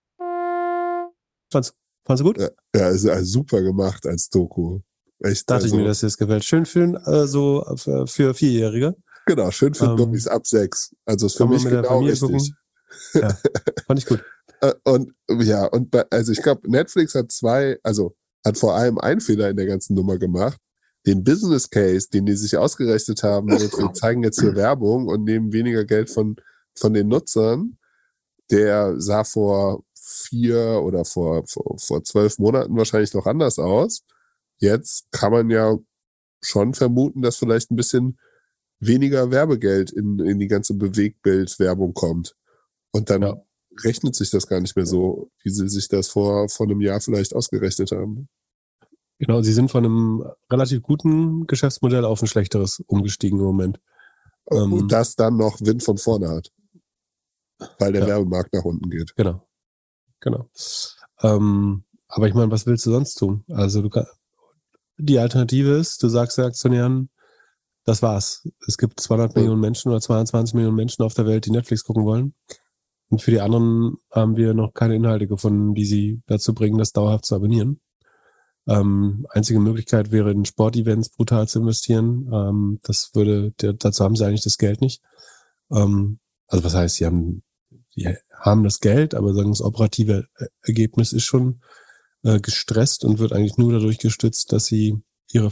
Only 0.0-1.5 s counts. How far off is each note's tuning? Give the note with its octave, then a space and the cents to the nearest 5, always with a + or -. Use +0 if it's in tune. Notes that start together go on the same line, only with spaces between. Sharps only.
F4 +5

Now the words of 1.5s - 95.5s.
Fand's, fand's gut? Ja, ist, ist super gemacht als Doku. Echt, Dachte also, ich mir, dass dir das gefällt. Schön für, äh, so für, für Vierjährige. Genau, schön für ähm, Dummies ab sechs. Also ist für mich genau richtig. Ja, fand ich gut. Äh, und ja, und bei, also ich glaube, Netflix hat zwei, also hat vor allem einen Fehler in der ganzen Nummer gemacht. Den Business Case, den die sich ausgerechnet haben, wir zeigen jetzt hier Werbung und nehmen weniger Geld von, von den Nutzern, der sah vor vier oder vor, vor, vor zwölf Monaten wahrscheinlich noch anders aus. Jetzt kann man ja schon vermuten, dass vielleicht ein bisschen weniger Werbegeld in, in die ganze Bewegtbildwerbung kommt. Und dann ja rechnet sich das gar nicht mehr so, wie sie sich das vor, vor einem Jahr vielleicht ausgerechnet haben. Genau, sie sind von einem relativ guten Geschäftsmodell auf ein schlechteres umgestiegen im Moment. Und ähm, das dann noch Wind von vorne hat. Weil der ja. Werbemarkt nach unten geht. Genau. Genau. Ähm, aber ich meine, was willst du sonst tun? Also du kann, die Alternative ist, du sagst den Aktionären, das war's. Es gibt 200 Millionen Menschen oder 22 Millionen Menschen auf der Welt, die Netflix gucken wollen. Und für die anderen haben wir noch keine Inhalte gefunden, die sie dazu bringen, das dauerhaft zu abonnieren. Ähm, einzige Möglichkeit wäre, in Sportevents brutal zu investieren. Ähm, das würde, der, dazu haben sie eigentlich das Geld nicht. Ähm, also was heißt, sie haben, sie haben das Geld, aber sagen das operative Ergebnis ist schon äh, gestresst und wird eigentlich nur dadurch gestützt, dass sie ihre